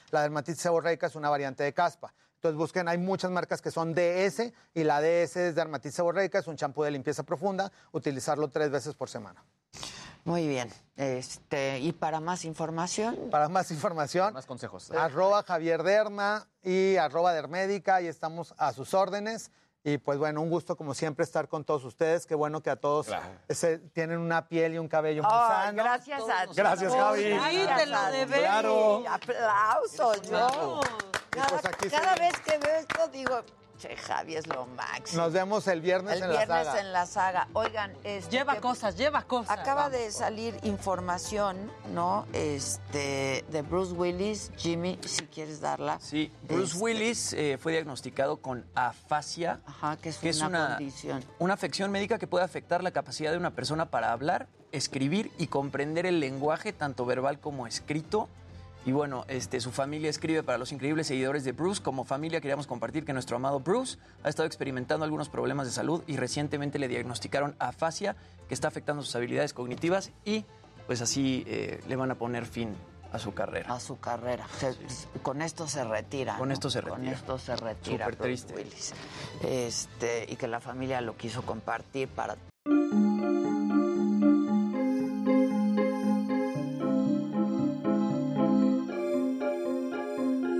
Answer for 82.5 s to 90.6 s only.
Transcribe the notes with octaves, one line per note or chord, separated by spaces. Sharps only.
D4 F4
G#3
D4 F4
G#3
D4 F4
G#3
D4 F4
G#3
C4 G#4 C5
G#3
C4 G#4 C5
G#3
C4 G#4 C5
G#3
C4 G#4 C5
D3
G#3 C4 E4
D3
G#3 C4 E4
D3
G#3 C4 E4
D3
G#3 C4 E4
C4
F4 G#4 D5
C4
F4 G#4 D5
C4
F4 G#4 D5
C4
F4 G#4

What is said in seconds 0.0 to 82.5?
La dermatitis seborreica es una variante de caspa. Entonces busquen, hay muchas marcas que son DS, y la DS es dermatitis seborreica, es un champú de limpieza profunda, utilizarlo tres veces por semana. Muy bien. Este, y para más información. Para más información. Más consejos. Arroba Javier Derma y arroba Dermédica, y estamos a sus órdenes. Y pues bueno, un gusto como siempre estar con todos ustedes. Qué bueno que a todos se- tienen una piel y un cabello muy Ay, sano. gracias a ti. Gracias, Javi. Ay, te lo debes. Claro. Aplausos, yo. Cada, pues cada se- vez que veo esto digo, che, Javi es lo máximo. Nos vemos el viernes El en viernes la saga. en la saga. Oigan, este, Lleva que- cosas, lleva cosas. Acaba de salir información, ¿no? Este, de Bruce Willis. Jimmy, si quieres darla. Sí, Bruce Este, Willis eh, fue diagnosticado con afasia, que es una condición. una afección médica que puede afectar la capacidad de una persona para hablar, escribir y comprender el lenguaje, tanto verbal como escrito. Y bueno, este, su familia escribe para los increíbles seguidores de Bruce. Como familia queríamos compartir que nuestro amado Bruce ha estado experimentando algunos problemas de salud y recientemente le diagnosticaron afasia, que está afectando sus habilidades cognitivas y pues así eh, le van a poner fin a su carrera. A su carrera. Se- con esto se retira. Con ¿no? esto se Con retira. esto se retira. Súper triste. Willis. Este, y que la familia lo quiso compartir para